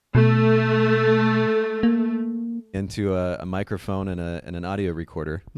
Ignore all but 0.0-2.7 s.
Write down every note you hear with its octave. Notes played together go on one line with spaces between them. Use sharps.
B2 A3
A#3